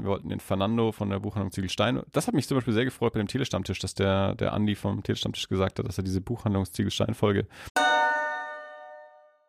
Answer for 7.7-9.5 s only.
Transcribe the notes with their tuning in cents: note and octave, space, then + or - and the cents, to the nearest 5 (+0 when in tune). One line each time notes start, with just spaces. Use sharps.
D5 +45 F#5 +0 A#5 -30